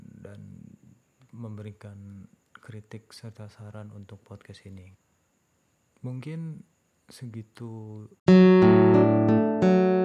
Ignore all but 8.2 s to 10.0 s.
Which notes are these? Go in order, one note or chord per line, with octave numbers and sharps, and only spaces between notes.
F#3
A2
D4
A3
F#3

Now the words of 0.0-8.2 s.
dan memberikan kritik serta saran untuk podcast ini. Mungkin segitu